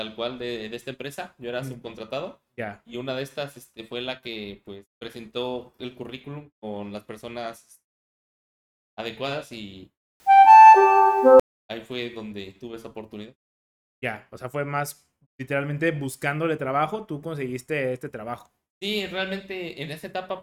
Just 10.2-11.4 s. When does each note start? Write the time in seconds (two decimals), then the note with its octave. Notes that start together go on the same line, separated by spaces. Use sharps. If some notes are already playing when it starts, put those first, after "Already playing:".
10.27 G5
10.46 A5
10.76 G4
11.23 C4